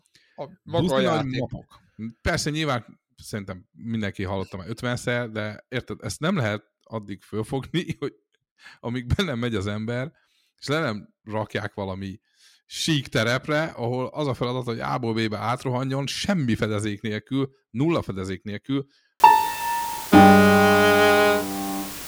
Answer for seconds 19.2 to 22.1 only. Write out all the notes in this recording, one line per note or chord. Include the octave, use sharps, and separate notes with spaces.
A5 A#5
G2 G#3 D4 G5